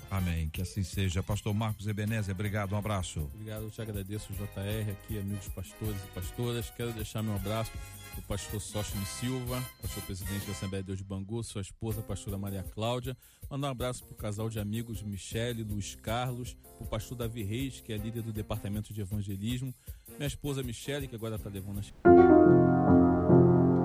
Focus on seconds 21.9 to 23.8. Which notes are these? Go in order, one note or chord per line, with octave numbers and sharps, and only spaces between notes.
F2 F4
F#4
D#4 F4
C3 F3
F2
C3 F3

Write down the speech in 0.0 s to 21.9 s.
Amém. Que assim seja. Pastor Marcos Ebenezer, obrigado, um abraço. Obrigado, eu te agradeço, JR, aqui, amigos pastores e pastoras. Quero deixar meu abraço o pastor Sóstino Silva, pastor presidente da Assembleia de Deus de Bangu, sua esposa, a pastora Maria Cláudia. Mandar um abraço para o casal de amigos Michele, Luiz Carlos, para o pastor Davi Reis, que é líder do departamento de evangelismo, minha esposa Michele, que agora está levando as